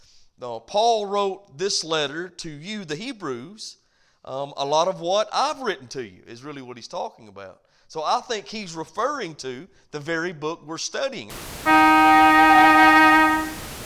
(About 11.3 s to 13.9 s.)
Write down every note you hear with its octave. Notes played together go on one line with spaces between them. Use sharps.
D#4 G5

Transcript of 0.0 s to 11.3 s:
no, Paul wrote this letter to you, the Hebrews. Um, a lot of what I've written to you is really what he's talking about. So I think he's referring to the very book we're studying.